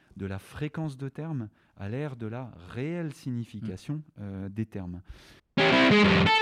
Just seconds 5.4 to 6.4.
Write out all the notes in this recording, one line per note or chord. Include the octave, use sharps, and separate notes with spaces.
C#4 G4
C4 E4
G#3
F2 G3
A4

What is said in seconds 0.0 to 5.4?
de la fréquence de termes à l'ère de la réelle signification mm. euh, des termes.